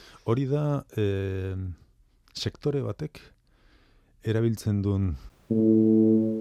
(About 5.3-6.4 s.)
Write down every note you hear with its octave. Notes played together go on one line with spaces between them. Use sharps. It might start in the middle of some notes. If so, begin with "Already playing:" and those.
A2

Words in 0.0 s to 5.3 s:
Hori da, e, sektore batek, erabiltzen duen